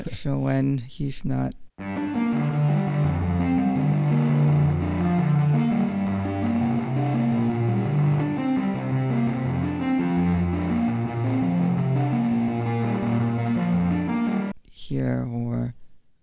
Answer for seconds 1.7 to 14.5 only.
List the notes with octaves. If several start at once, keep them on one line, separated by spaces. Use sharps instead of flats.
G2
D4
A#3
D3
D3
G3
D3
F2
F2
C4
G3
D3
D3
A#3
D3
F2
F2
D4
F3
D3
D3
A#3
G3
G2
G2
D4
A#3
C3
C3
D4
A#3
A#2
A#2
G3
D3
G2
D4
C4
G3
C3
C3
A#3
C3
F2
D4
C4
F3
F2
F2
D4
A#3
A#2
A#2
C4
F3
C3
C3
D4
A#3
A#2
A#2
A#3
G3
A#2
A#2
A#3
F3
F2
D4
A#3
G3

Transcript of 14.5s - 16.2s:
here or